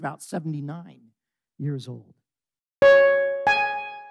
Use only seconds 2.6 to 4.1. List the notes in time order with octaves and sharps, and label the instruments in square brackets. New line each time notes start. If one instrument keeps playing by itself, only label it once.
[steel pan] C#5
G#5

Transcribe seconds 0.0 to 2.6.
about 79 years old,